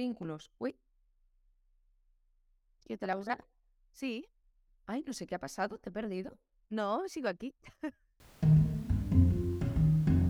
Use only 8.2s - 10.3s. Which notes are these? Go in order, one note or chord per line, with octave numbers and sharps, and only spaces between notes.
D#3
A3
G2
F2
F4
C#3
D#3
F1